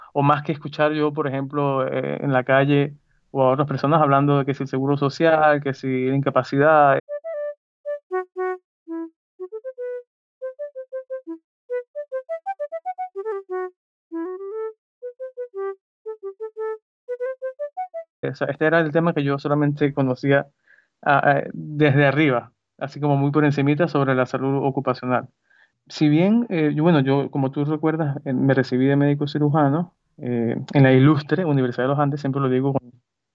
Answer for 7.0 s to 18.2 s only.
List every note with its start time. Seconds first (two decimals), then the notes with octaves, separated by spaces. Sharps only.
7.09 D5
7.24 E5
7.34 D5
7.86 D5
8.11 F#4
8.36 F#4
8.88 E4
9.40 F#4
9.52 A4
9.64 C5
9.78 B4
10.42 C5
10.59 D5
10.75 C5
10.92 C5
11.10 C5
11.27 E4
11.70 B4
11.95 D5
12.12 C5
12.29 E5
12.46 G5
12.60 D5
12.72 E5
12.85 F#5
12.98 F#5
13.15 G4
13.24 A4
13.32 G4
13.49 F#4
14.12 E4
14.25 F#4
14.38 G4
14.51 A4
15.02 B4
15.20 C5
15.37 B4
15.54 G4
16.06 A4
16.23 G4
16.40 A4
16.57 A4
17.08 B4
17.20 B4
17.26 C5
17.42 C5
17.59 D5
17.77 F#5
17.94 E5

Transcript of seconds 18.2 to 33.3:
este era el tema que yo solamente conocía desde arriba, así como muy por encimita sobre la salud ocupacional. Si bien, yo, bueno, yo, como tú recuerdas, me recibí de médico cirujano en la ilustre Universidad de los Andes, siempre lo digo con